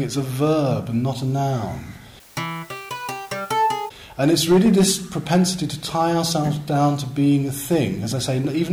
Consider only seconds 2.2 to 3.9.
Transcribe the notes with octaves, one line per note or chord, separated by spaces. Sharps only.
E3
G4
B4
G4
G3
A4
G#4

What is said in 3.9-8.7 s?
And it's really this propensity to tie ourselves down to being a thing, as I say, even